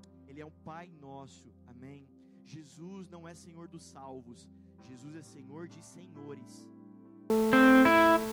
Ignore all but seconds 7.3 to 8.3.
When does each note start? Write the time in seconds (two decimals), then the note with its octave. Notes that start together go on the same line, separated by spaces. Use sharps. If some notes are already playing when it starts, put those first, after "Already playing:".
Already playing: A3
7.53 C4
7.85 E4